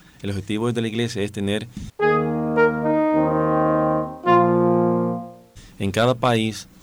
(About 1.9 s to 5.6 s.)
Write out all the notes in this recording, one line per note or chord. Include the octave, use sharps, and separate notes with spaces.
D#2 D#3 A#3 G#4
A#4
D#4
D#2 D#3 C4
A#2 F3 A#3 F4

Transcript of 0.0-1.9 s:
El objetivo de la iglesia es tener